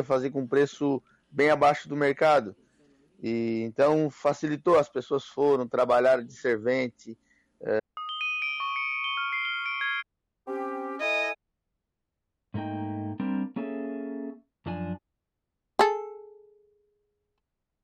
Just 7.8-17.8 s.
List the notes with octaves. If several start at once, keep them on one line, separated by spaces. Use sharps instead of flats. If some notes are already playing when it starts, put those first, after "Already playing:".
D#6
G7
D#7
D7
C#6
C#7
G7
F6
C7
G7
D7
G#6
C4 C#4 G4
E4 A4 D#5 G#5
G#2 A3 A#3 D#4 G5
G3 A#3 C4 D4 A#4
A#3 C#4 G#4 A4 E5
F#2 F3 D4 G#5
G#4 A4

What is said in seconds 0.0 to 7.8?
fazer com preço bem abaixo do mercado. E então facilitou, as pessoas foram, trabalhar de servente,